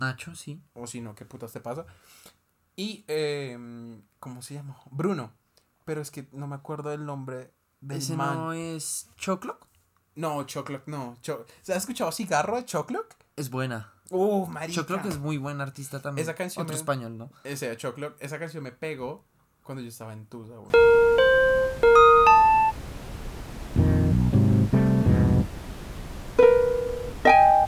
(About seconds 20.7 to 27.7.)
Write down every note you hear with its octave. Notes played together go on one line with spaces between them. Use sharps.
A#4
C5
A#4
D#6
A5
A#1 F2 D#3
B1
G#2 C3 F#3
C3 G3 A3 C4
C2 F2 G#2 B2
A#4 B4
D#5 G5 G#5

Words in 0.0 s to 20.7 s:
Nacho, sí. O si no, ¿qué putas te pasa? Y, eh, ¿cómo se llama? Bruno. Pero es que no me acuerdo del nombre del Ese man. no es Choclock. No, Choclock, no. Cho- ¿Se ha escuchado Cigarro de Choclock? Es buena. Uh, marica. Choclock es muy buen artista también. Esa canción Otro me- español, ¿no? Ese Choclock, esa canción me pegó cuando yo estaba en Tusa, güey.